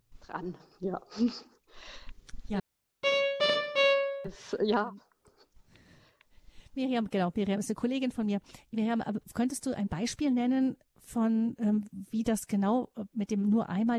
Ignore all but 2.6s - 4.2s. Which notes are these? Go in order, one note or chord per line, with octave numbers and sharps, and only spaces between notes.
C#5
D5
C#5